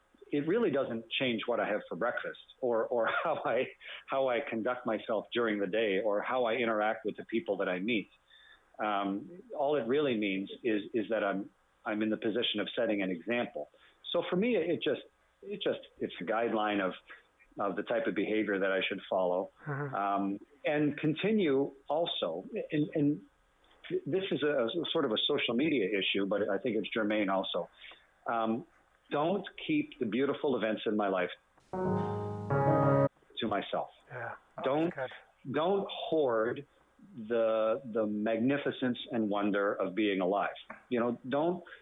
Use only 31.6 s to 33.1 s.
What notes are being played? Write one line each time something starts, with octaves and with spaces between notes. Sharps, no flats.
F#3
G#2 D#3 G#3
C#3 C#4
D#3 D#4
C#3 C#4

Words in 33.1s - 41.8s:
to myself. Yeah. Oh, don't don't hoard the the magnificence and wonder of being alive. You know, don't